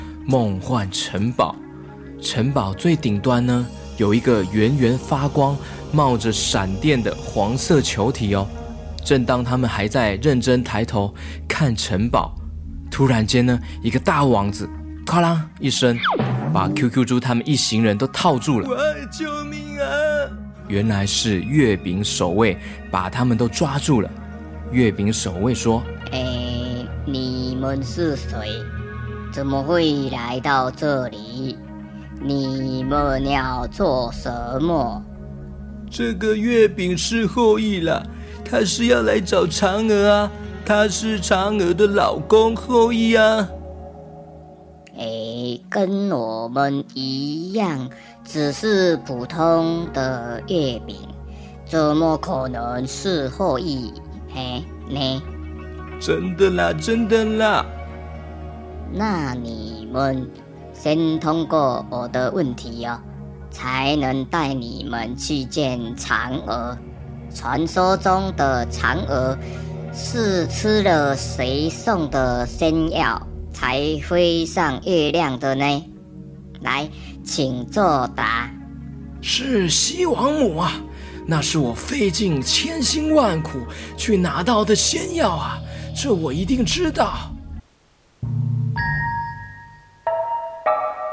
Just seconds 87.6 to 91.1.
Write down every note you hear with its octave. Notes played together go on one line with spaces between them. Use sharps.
A#2 D3 A3
G1 C2 A#5 G#6 A#6
E5 A#5 G#6
D#5 F#5 G#5 D6 E6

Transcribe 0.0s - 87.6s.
梦幻城堡。城堡最顶端呢，有一个圆圆发光、冒着闪电的黄色球体哦。正当他们还在认真抬头看城堡，突然间呢，一个大网子“咔啦”一声，把 QQ 猪他们一行人都套住了。救命啊！原来是月饼守卫把他们都抓住了。月饼守卫说：“哎，你们是谁？怎么会来到这里？你们要做什么？”这个月饼是后羿了，他是要来找嫦娥啊。他是嫦娥的老公后羿啊。哎，跟我们一样。只是普通的月饼，怎么可能是后羿？嘿，呢？真的啦，真的啦。那你们先通过我的问题哦，才能带你们去见嫦娥。传说中的嫦娥是吃了谁送的仙药才飞上月亮的呢？来。请作答。是西王母啊，那是我费尽千辛万苦去拿到的仙药啊，这我一定知道。